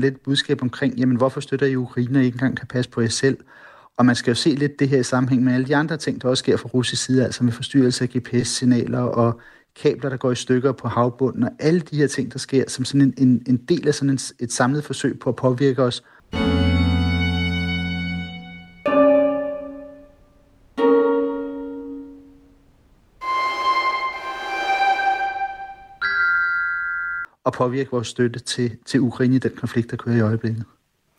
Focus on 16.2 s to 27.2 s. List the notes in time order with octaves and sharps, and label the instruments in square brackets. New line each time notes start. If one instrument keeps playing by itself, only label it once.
[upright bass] F2 [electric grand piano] A3 B3 C#4 [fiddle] F#5
[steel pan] C#4 D5
[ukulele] C#4 D#4 A#4
[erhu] C6
G5
[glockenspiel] F6 G6 G#6 B6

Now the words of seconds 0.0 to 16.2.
lidt budskab omkring, jamen hvorfor støtter I Ukraine, og ikke engang kan passe på jer selv? Og man skal jo se lidt det her i sammenhæng med alle de andre ting, der også sker fra russisk side, altså med forstyrrelse af GPS-signaler og kabler, der går i stykker på havbunden, og alle de her ting, der sker, som sådan en, en, en del af sådan en, et samlet forsøg på at påvirke os